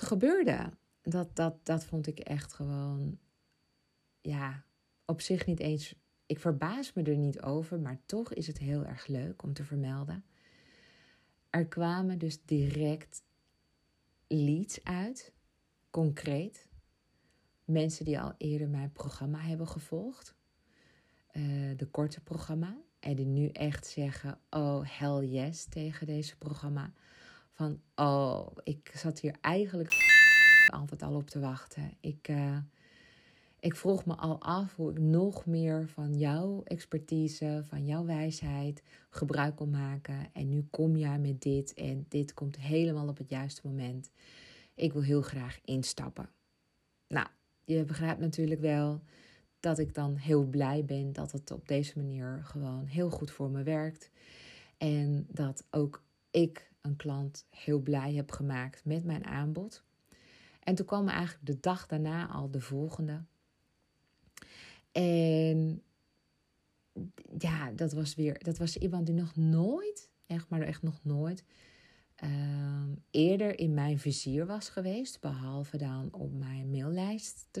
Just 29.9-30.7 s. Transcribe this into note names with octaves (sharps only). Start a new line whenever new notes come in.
E7
C7
A6